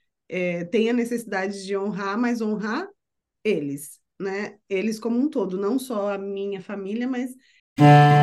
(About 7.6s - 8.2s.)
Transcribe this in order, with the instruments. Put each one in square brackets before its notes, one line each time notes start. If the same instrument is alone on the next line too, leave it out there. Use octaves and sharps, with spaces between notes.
[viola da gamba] D3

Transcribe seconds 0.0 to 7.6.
é, têm a necessidade de honrar, mas honrar eles, né? Eles como um todo, não só a minha família, mas